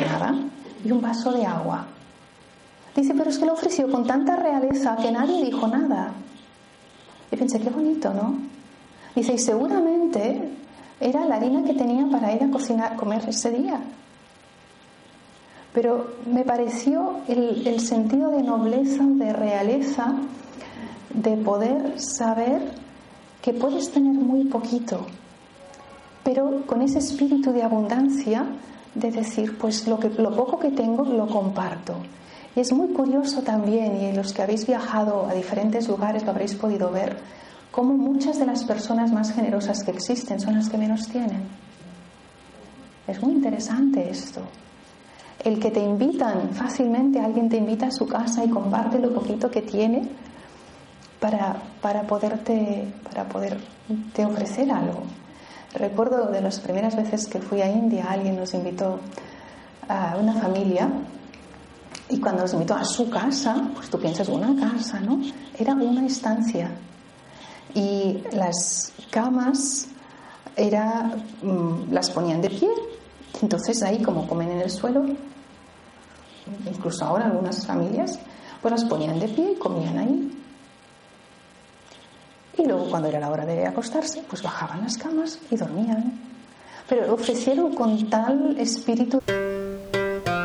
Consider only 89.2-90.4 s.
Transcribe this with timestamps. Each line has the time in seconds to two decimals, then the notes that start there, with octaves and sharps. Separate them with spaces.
89.28 G3
89.94 G3
90.26 F3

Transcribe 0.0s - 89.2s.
nada y un vaso de agua. Dice, pero es que lo ofreció con tanta realeza que nadie dijo nada. Y pensé, qué bonito, ¿no? Dice, y seguramente era la harina que tenía para ir a cocinar, comer ese día. Pero me pareció el, el sentido de nobleza, de realeza, de poder saber que puedes tener muy poquito, pero con ese espíritu de abundancia de decir, pues lo, que, lo poco que tengo lo comparto. Y es muy curioso también, y los que habéis viajado a diferentes lugares lo habréis podido ver, cómo muchas de las personas más generosas que existen son las que menos tienen. Es muy interesante esto. El que te invitan fácilmente, alguien te invita a su casa y comparte lo poquito que tiene para, para, poderte, para poderte ofrecer algo. Recuerdo de las primeras veces que fui a India, alguien nos invitó a una familia y cuando nos invitó a su casa, pues tú piensas una casa, ¿no? Era una estancia. Y las camas era, mm, las ponían de pie. Entonces ahí, como comen en el suelo, incluso ahora algunas familias, pues las ponían de pie y comían ahí. Y luego cuando era la hora de acostarse, pues bajaban las camas y dormían pero ofrecieron con tal espíritu